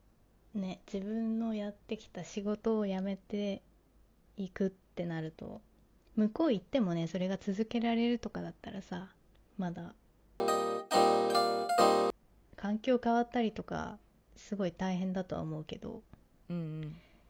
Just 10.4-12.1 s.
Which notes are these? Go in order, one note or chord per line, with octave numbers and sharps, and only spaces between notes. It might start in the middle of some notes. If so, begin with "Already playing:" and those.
Already playing: A#2 G3 C4 D#4
D#5 G5
A#2 G3 C4 D#4 D#5 G5
G5
D5 F5
F5
A#2 G3 C4 D#4 C5 D#5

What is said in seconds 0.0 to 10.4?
ね自分のやってきた仕事を辞めていくってなると向こう行ってもねそれが続けられるとかだったらさまだ